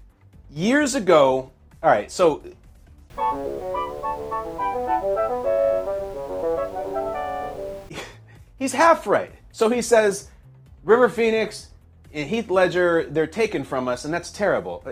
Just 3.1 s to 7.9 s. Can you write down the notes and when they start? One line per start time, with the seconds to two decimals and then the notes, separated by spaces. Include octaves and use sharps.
3.18 B3 A5 C#6
3.32 C#3
3.46 C#2
3.60 F#3
3.74 D2 B5 D6
3.89 D3
4.02 D2 A5 C#6
4.17 A3
4.31 E4 A5 C#6
4.45 E3
4.58 G2 G5 B5
4.73 B3
4.87 E4 F#5 A5
5.02 G3
5.15 A2 E5 G5
5.29 B3
5.44 F#2 C#5 E5
5.58 C#3
5.72 F#2
5.86 G3
6.00 G3
6.14 C#3
6.28 F#2
6.42 E3
6.56 G2 C#5 E5
6.71 F#3 D5 F#5
6.84 G2
6.94 E5 G5
6.99 A3
7.05 E5
7.13 C#4 D5 F#5
7.27 C#3
7.41 D2
7.56 G3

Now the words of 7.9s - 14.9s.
he's half right. So he says, River Phoenix and Heath Ledger, they're taken from us, and that's terrible.